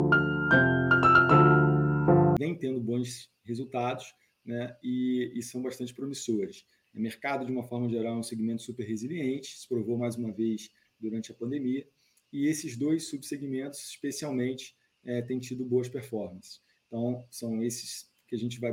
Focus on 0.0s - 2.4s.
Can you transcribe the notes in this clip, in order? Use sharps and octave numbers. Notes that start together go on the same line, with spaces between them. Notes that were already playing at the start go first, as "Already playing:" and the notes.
Already playing: D2 D3 F3
F6
F2 C3 F3 G6
F6
E6
F6
D2 D3 F3 E6
G2 D3 F3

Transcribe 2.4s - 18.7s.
vem tendo bons resultados né, e, e são bastante promissores. O mercado, de uma forma geral, é um segmento super resiliente, se provou mais uma vez durante a pandemia, e esses dois subsegmentos, especialmente, é, têm tido boas performances. Então, são esses que a gente vai